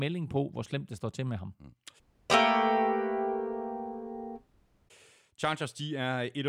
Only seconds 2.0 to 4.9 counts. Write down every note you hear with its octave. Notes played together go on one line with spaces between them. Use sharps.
A3 A#3 G4 B4